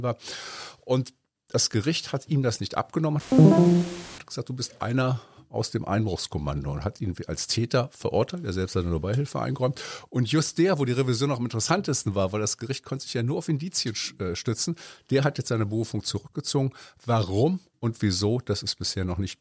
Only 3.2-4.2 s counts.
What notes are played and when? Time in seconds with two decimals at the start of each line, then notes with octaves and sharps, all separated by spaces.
3.32 C4
3.38 D#3
3.45 G3
3.51 E4
3.58 F3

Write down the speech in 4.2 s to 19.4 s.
hat gesagt, du bist einer aus dem Einbruchskommando und hat ihn als Täter verurteilt. Er selbst hat eine Beihilfe eingeräumt. Und just der, wo die Revision am interessantesten war, weil das Gericht konnte sich ja nur auf Indizien äh, stützen, der hat jetzt seine Berufung zurückgezogen. Warum und wieso, das ist bisher noch nicht